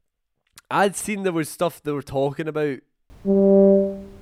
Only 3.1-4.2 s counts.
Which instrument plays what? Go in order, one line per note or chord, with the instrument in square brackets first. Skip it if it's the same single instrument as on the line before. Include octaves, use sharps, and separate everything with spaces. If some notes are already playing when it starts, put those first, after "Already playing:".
[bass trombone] G3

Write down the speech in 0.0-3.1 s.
I'd seen there was stuff they were talking about